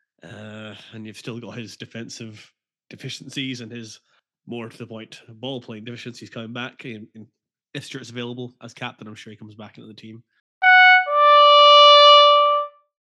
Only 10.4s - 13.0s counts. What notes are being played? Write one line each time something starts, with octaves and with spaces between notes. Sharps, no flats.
F#5
D5